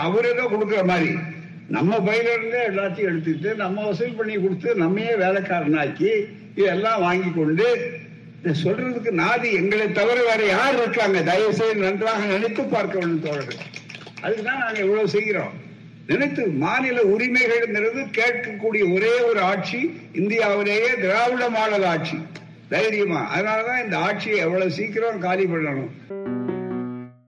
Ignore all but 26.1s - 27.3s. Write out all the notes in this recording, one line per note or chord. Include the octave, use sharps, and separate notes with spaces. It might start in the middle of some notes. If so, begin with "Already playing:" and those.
Already playing: G3
B2
F#3
B2